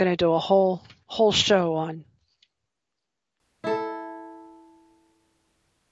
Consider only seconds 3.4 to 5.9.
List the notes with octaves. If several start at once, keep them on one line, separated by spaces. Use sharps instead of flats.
E4 A4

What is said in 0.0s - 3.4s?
going to do a whole whole show on